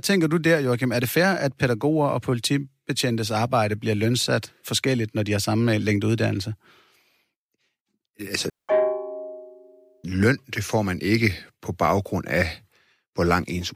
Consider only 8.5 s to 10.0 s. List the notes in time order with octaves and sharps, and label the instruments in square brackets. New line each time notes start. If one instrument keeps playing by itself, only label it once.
[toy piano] C#4 F#4 G4 D#5 G#5 C#6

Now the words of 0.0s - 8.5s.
tænker du der, Joachim? Er det fair, at pædagoger og politibetjentes arbejde bliver lønsat forskelligt, når de har samme længde uddannelse? Altså,